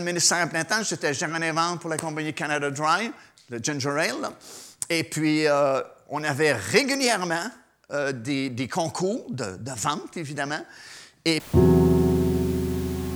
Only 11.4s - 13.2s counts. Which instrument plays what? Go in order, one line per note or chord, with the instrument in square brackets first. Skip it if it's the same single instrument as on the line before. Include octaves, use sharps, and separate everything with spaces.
[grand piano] E2 C3 F#3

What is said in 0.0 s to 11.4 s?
le ministère à plein temps, j'étais gérant des ventes pour la compagnie Canada Dry, le Ginger Ale. Et puis, euh, on avait régulièrement euh, des, concours de, vente, évidemment. Et